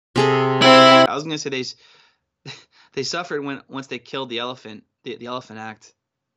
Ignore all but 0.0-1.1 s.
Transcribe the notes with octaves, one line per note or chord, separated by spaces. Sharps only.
C3 G#4 A4
C4 E4 E5 E6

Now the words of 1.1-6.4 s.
I was gonna say they they suffered when once they killed the elephant the, the Elephant Act,